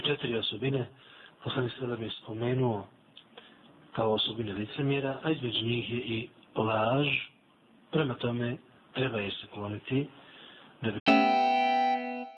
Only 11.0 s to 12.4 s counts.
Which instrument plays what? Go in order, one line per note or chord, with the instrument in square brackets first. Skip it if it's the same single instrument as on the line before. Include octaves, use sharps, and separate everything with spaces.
[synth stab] A3 C#4 G4 [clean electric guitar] B3 E5 [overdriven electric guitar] G5